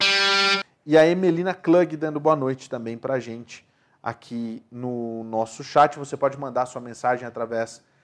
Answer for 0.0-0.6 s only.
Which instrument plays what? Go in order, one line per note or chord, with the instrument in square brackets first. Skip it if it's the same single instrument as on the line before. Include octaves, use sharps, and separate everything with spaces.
[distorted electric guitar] G3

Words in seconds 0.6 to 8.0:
E a Emelina Klug dando boa noite também para a gente aqui no nosso chat. Você pode mandar sua mensagem através